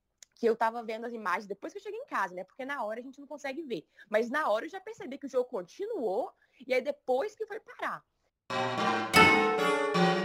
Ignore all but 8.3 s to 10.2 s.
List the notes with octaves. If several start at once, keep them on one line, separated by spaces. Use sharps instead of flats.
A#2
G#2
A#3 C4 D#4 A4 F#5
C#4 D4 G#4
E3 F#3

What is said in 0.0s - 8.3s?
que eu tava vendo as imagens depois que eu cheguei em casa, né? Porque na hora a gente não consegue ver. Mas na hora eu já percebi que o jogo continuou e aí depois que foi parar.